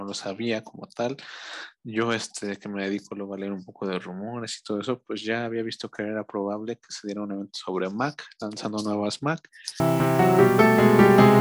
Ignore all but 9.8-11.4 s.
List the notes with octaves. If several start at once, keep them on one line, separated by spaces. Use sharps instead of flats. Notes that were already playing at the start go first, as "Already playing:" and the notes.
Already playing: C3 E3 E4
C3
F#3 F#4
B2 G3 G4
A3 A4
B2 G#3 G#4
G3 G4
C3 G#3 G#4